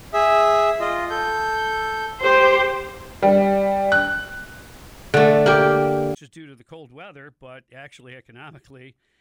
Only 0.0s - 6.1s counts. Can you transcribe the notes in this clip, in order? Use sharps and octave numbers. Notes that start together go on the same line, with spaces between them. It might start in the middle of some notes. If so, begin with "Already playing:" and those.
G#4 E5
F4 D#5
A4 G6
G4 C5
G3
F#6
D3 A3
A#3 G4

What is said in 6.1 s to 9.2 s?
just due to the cold weather, but actually economically.